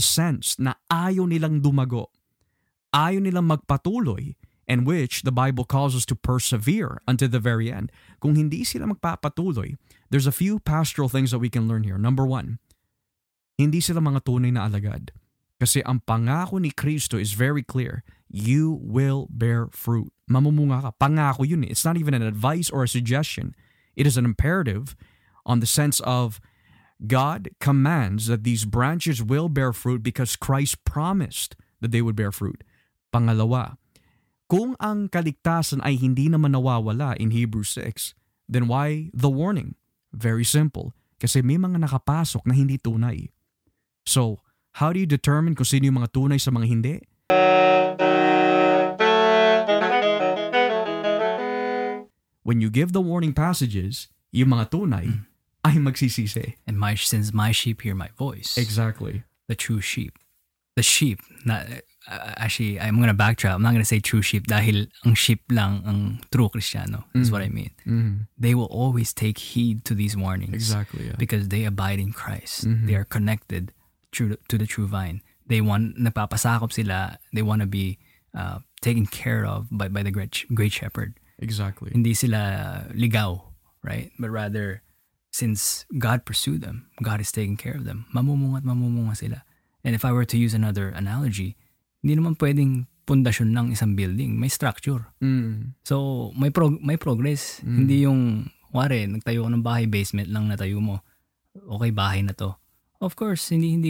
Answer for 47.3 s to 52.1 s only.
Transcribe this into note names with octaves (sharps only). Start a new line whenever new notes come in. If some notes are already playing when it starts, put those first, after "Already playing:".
Already playing: D#3 F#3
D#3 F#3
F#3 A3
E3 G#3
F#3 A3
G#3 B3
E3 G#3
D#3 F#3
E3 G#3
G#3 B3
F#3 A3
E3 G#3
E3 G#3
F#3 A3
G#3 B3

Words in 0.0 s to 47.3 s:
sense na ayaw nilang dumago, ayaw nilang magpatuloy, and which the Bible calls us to persevere unto the very end. Kung hindi sila magpapatuloy, there's a few pastoral things that we can learn here. Number one, hindi sila mga tunay na alagad. Kasi ang pangako ni Kristo is very clear. You will bear fruit. Mamumunga ka. Pangako yun eh. It's not even an advice or a suggestion. It is an imperative on the sense of God commands that these branches will bear fruit because Christ promised that they would bear fruit. Pangalawa, kung ang kaligtasan ay hindi naman nawawala in Hebrews 6, then why the warning? Very simple. Kasi may mga nakapasok na hindi tunay. So, how do you determine kung sino yung mga tunay sa mga hindi?